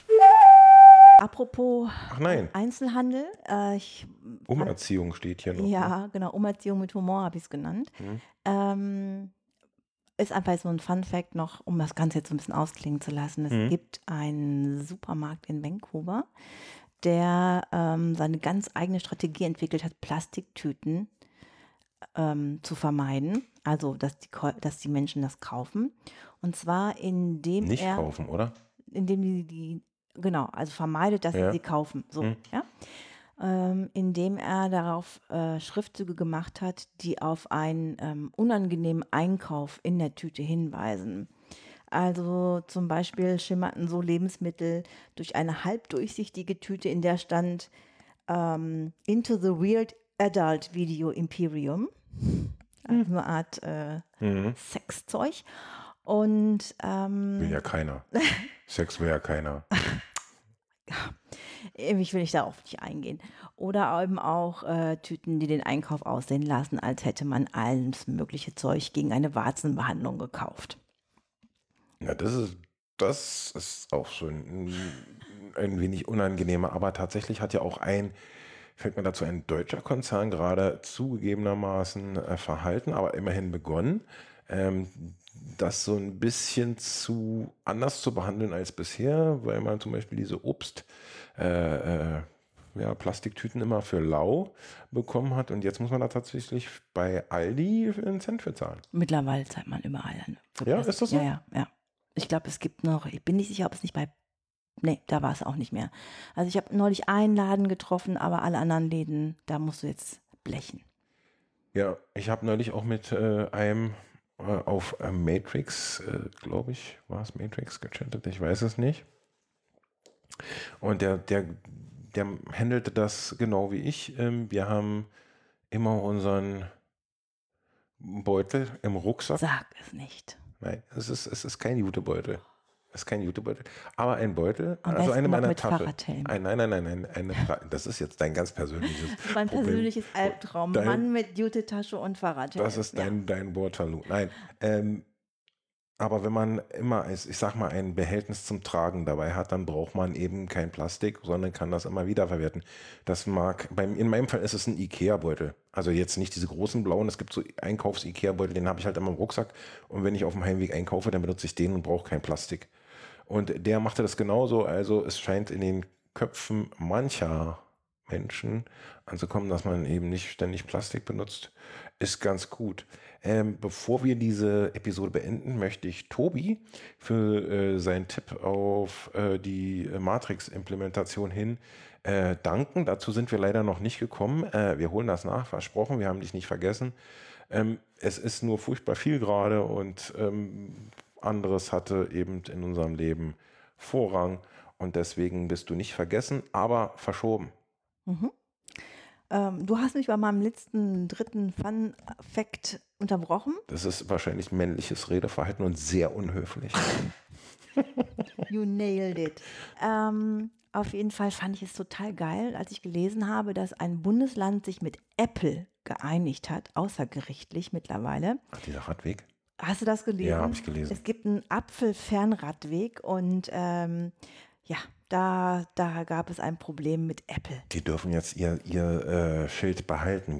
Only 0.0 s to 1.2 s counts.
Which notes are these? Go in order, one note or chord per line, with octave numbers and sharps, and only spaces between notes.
A4
G5
A5
G5